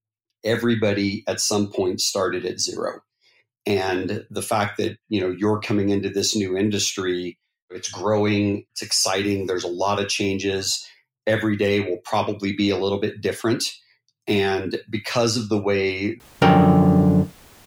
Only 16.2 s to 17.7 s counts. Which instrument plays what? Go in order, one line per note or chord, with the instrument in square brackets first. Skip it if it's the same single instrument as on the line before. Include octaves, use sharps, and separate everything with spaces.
[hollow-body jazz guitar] F#2 D3 F3 A#4 G5